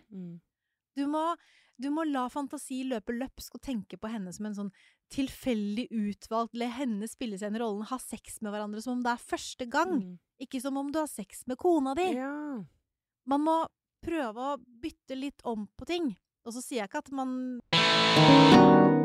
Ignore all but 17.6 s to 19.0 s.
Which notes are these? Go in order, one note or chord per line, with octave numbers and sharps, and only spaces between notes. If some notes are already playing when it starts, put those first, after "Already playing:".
E3 A3
D#3
C#4
G3 B3 D4 F#4 A#5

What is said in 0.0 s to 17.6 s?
Mm. Du må, du må la fantasi løpe løpsk og tenke på henne som en sånn tilfeldig utvalgt, la henne spille seg inn i rollen, ha sex med hverandre som om det er første gang, Mm. ikke som om du har sex med kona di. Ja. Man må prøve å bytte litt om på ting. Og så sier jeg ikke at man,